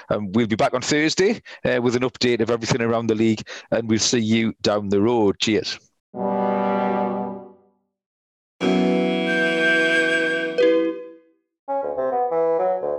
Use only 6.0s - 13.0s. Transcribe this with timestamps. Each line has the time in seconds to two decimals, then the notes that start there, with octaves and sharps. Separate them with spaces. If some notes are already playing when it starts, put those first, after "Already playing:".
6.16 F#2 B2 G3
8.61 F#2 B2 E3
9.27 G6
10.58 E4 G4 B4
11.69 C#4
11.83 D2
11.97 C3
12.12 B3
12.31 E3
12.59 F#3
12.81 D2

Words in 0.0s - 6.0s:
Um, we'll be back on Thursday uh, with an update of everything around the league, and we'll see you down the road. Cheers.